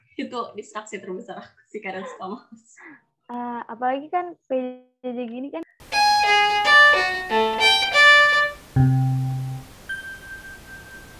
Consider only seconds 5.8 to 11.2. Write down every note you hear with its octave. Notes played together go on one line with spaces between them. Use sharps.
G#5
G#4
D5
F#4
A3
G5
D5
C3
G6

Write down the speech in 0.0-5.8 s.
Itu distraksi terbesar aku sih karena suka uh, apalagi kan PJJ gini kan